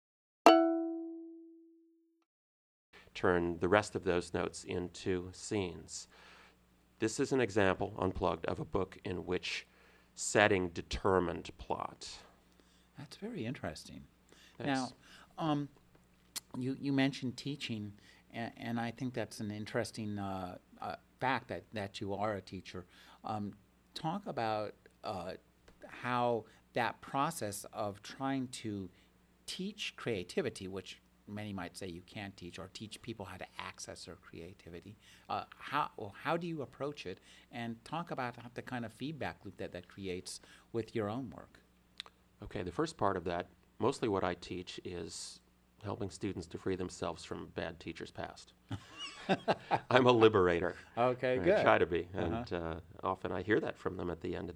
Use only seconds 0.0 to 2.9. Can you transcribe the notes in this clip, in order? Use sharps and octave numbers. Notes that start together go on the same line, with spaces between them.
E4 F#5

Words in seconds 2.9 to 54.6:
turn the rest of those notes into scenes. This is an example, unplugged, of a book in which setting determined plot. That's very interesting. Thanks. Now, um, you, you mentioned teaching, and, and I think that's an interesting uh, uh, fact that, that you are a teacher. Um, talk about uh, how that process of trying to teach creativity, which many might say you can't teach, or teach people how to access their creativity. Uh, how well, how do you approach it? And talk about the kind of feedback loop that that creates with your own work. Okay, the first part of that, mostly what I teach is helping students to free themselves from bad teachers' past. I'm a liberator. Okay, I good. try to be, and uh, often I hear that from them at the end of